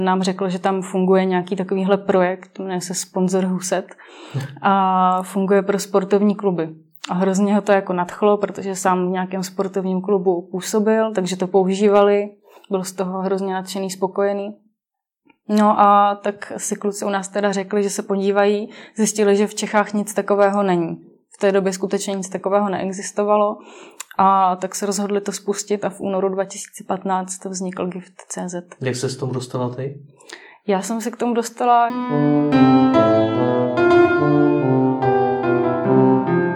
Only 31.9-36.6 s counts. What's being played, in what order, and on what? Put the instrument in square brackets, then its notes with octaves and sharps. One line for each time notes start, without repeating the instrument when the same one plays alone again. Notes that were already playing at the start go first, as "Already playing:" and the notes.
Already playing: [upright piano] B3
[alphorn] D3
[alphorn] C3 [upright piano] C4
[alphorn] A2 [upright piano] E4
[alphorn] B2
[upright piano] F4
F4
F4
[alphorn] D3
C3
[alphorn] B2 [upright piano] G4
[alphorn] B2 [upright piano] F4
[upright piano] E4
[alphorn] C3 [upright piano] G3
[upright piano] F3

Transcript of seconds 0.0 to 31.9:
nám řekl, že tam funguje nějaký takovýhle projekt, jmenuje se Sponzor Huset a funguje pro sportovní kluby. A hrozně ho to jako nadchlo, protože sám v nějakém sportovním klubu působil, takže to používali, byl z toho hrozně nadšený, spokojený. No a tak si kluci u nás teda řekli, že se podívají, zjistili, že v Čechách nic takového není. V té době skutečně nic takového neexistovalo a tak se rozhodli to spustit a v únoru 2015 to vznikl Gift.cz. Jak se s tomu dostala ty? Já jsem se k tomu dostala